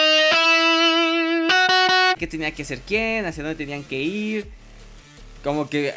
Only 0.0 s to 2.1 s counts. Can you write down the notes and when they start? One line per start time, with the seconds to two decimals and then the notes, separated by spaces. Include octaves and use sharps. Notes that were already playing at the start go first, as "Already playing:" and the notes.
Already playing: D#4
0.31 E4
1.49 F#4
1.69 F#4
1.89 F#4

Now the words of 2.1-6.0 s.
qué tenía que hacer quién, hacia dónde tenían que ir. Como que,